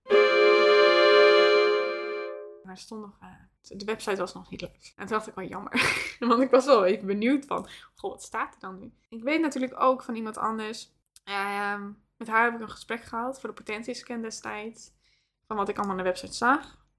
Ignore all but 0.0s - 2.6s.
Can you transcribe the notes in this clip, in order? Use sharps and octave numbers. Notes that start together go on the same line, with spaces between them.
F4 G#4 C5 D5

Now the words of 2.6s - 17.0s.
Maar stond nog, uh, de website was nog niet leuk. En toen dacht ik wel jammer, want ik was wel even benieuwd van, goh, wat staat er dan nu? Ik weet natuurlijk ook van iemand anders. Uh, met haar heb ik een gesprek gehad voor de potentiescan destijds. Van wat ik allemaal aan de website zag.